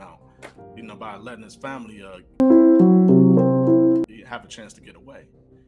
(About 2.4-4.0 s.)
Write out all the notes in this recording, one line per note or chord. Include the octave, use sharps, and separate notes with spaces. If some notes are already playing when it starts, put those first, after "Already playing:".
Already playing: C4
E4
F#3
C3
C4
E4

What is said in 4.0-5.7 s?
have a chance to get away.